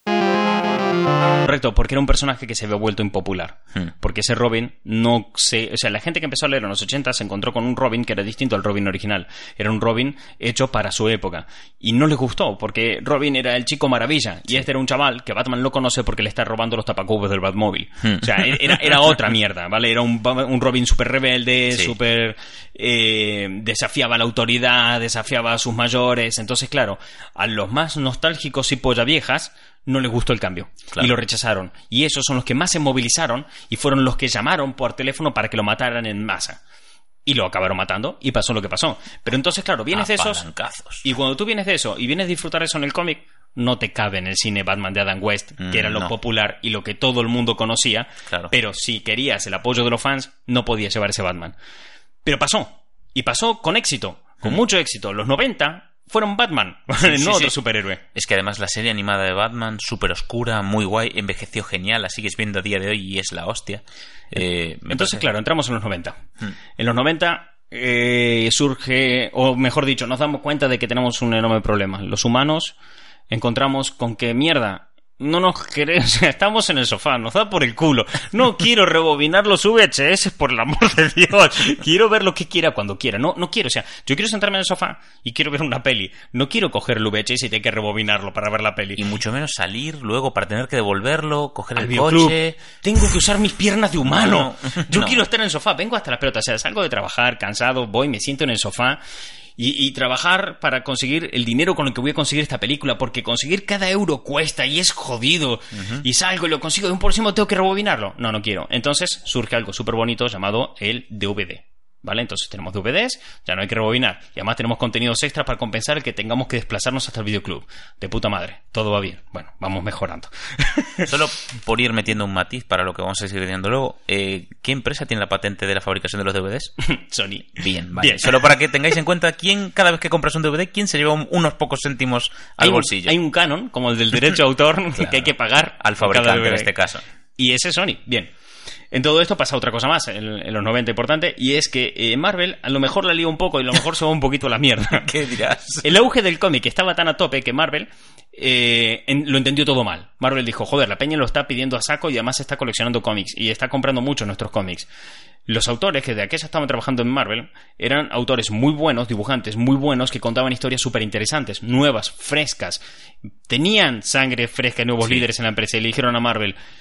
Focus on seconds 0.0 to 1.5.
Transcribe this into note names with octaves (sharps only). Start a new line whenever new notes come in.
G#3 F4
G3 C4
G#3
F3
C3 G#3
G3 F4
F3
D3 C4
F3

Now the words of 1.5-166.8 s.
Correcto, porque era un personaje que se había vuelto impopular. Hmm. Porque ese Robin no se... O sea, la gente que empezó a leer en los 80 se encontró con un Robin que era distinto al Robin original. Era un Robin hecho para su época. Y no les gustó, porque Robin era el chico maravilla. Y este era un chaval que Batman lo conoce porque le está robando los tapacubos del Batmóvil. Hmm. O sea, era, era otra mierda, ¿vale? Era un, un Robin súper rebelde, Sí. súper... eh, desafiaba a la autoridad, desafiaba a sus mayores. Entonces, claro, a los más nostálgicos y polla viejas no les gustó el cambio Claro. y lo rechazaron. Y esos son los que más se movilizaron y fueron los que llamaron por teléfono para que lo mataran en masa. Y lo acabaron matando y pasó lo que pasó. Pero entonces, claro, vienes de esos y cuando tú vienes de eso y vienes a disfrutar eso en el cómic, no te cabe en el cine Batman de Adam West, Mm, que era lo no. popular y lo que todo el mundo conocía. Claro. Pero si querías el apoyo de los fans, no podías llevar ese Batman. Pero pasó. Y pasó con éxito. Con mucho éxito. Los 90 fueron Batman, sí, no otro sí. superhéroe. Es que además la serie animada de Batman, súper oscura, muy guay, envejeció genial, la sigues viendo a día de hoy y es la hostia. Eh, Entonces, parece- claro, entramos en los 90. Hmm. En los 90 eh, surge, o mejor dicho, nos damos cuenta de que tenemos un enorme problema. Los humanos encontramos con que, mierda, no nos queremos, estamos en el sofá, nos da por el culo. No quiero rebobinar los VHS por el amor de Dios. Quiero ver lo que quiera cuando quiera. No, no quiero, o sea, yo quiero sentarme en el sofá y quiero ver una peli. No quiero coger el VHS y tener que rebobinarlo para ver la peli. Y mucho menos salir luego para tener que devolverlo, coger Al el coche. Tengo que usar mis piernas de humano. No, Yo no. quiero estar en el sofá. Vengo hasta las pelotas. O sea, salgo de trabajar cansado, voy, me siento en el sofá. Y, y trabajar para conseguir el dinero con el que voy a conseguir esta película, porque conseguir cada euro cuesta y es jodido. Y salgo y lo consigo de un por encima, tengo que rebobinarlo. No, no quiero. Entonces surge algo súper bonito llamado el DVD. ¿Vale? Entonces tenemos DVDs, ya no hay que rebobinar. Y además tenemos contenidos extras para compensar el que tengamos que desplazarnos hasta el videoclub. De puta madre. Todo va bien. Bueno, vamos mejorando. Solo por ir metiendo un matiz para lo que vamos a seguir diciendo luego, eh, ¿qué empresa tiene la patente de la fabricación de los DVDs? Sony. Bien, vale. Bien. Solo para que tengáis en cuenta quién, cada vez que compras un DVD, quién se lleva un- unos pocos céntimos al hay un, bolsillo. hay un canon, como el del derecho de autor, que hay que pagar al fabricante en este caso. Y ese es Sony. Bien. En todo esto pasa otra cosa más, en, en los 90 importante, y es que eh, Marvel a lo mejor la lío un poco y a lo mejor se va un poquito a la mierda. ¿Qué dirás? El auge del cómic estaba tan a tope que Marvel eh, en- lo entendió todo mal. Marvel dijo, joder, la peña lo está pidiendo a saco y además está coleccionando cómics y está comprando mucho nuestros cómics. Los autores que de aquella estaban trabajando en Marvel eran autores muy buenos, dibujantes muy buenos que contaban historias súper interesantes, nuevas, frescas. Tenían sangre fresca y nuevos Sí. líderes en la empresa y le dijeron a Marvel,